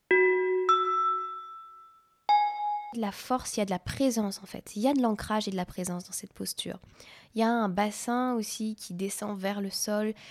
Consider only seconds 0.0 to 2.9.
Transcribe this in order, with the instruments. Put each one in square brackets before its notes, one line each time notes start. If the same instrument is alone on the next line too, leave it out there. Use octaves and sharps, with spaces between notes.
[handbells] F#4
E6
G#5